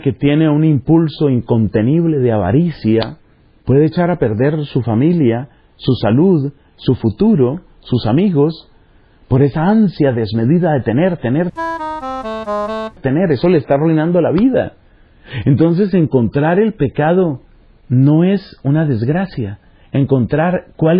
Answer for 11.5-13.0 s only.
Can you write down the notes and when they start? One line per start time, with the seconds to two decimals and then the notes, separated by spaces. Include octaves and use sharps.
11.57 E4
11.79 D#4
12.01 C4
12.23 A3
12.46 G#3
12.67 A3